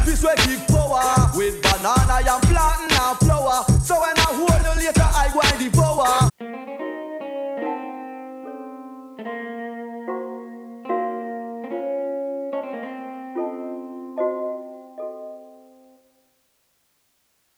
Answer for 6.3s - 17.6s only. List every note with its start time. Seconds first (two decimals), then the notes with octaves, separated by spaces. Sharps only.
6.41 A#3
6.53 C4
6.67 C#4
6.79 D#4 F#4 A#4 D#5
7.21 C#4
7.57 A#3
7.62 C4 D#4 A#4 C#5 F#5 A5
8.44 C#4 A4 C#5
9.19 A3
9.25 A#3 A#4 F5 C6
10.08 F#4 C5 F#5 A#5 C#6
10.85 C4
10.89 A#3 D#4 F#4 A#4 C#5 F5
11.64 C4
11.71 C#4 F4 C5 F5
12.52 C#4 C5 D#5 A5 C#6
12.63 C4
12.73 A#3
12.83 C4
13.35 C#4 F4 A4 D#5 A5
14.16 F#4 C5 D#5 A5
14.98 F#4 A4 D#5